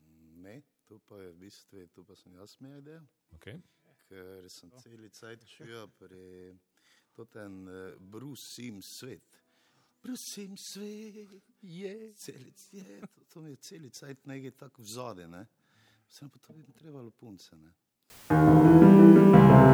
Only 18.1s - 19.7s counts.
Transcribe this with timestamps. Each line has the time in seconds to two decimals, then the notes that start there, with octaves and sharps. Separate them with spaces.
18.30 D#2
18.47 E1
18.65 E3
18.82 G3
18.99 E3
19.16 G3
19.33 C#2
19.50 C3